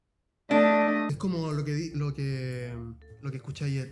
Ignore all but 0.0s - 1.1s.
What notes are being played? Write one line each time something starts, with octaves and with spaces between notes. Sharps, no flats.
A3 D4 D#5